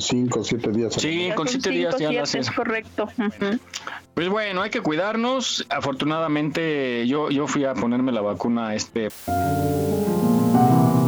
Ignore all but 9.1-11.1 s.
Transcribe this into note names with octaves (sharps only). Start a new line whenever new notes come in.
F#2 F5
D3
D3
G3
G#3
F3
A#2
A#2
C3 F#5
E3
C3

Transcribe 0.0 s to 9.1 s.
5 o 7 días Sí, con son siete días cinco, ya es correcto. Pues bueno, hay que cuidarnos. Afortunadamente, yo, yo fui a ponerme la vacuna este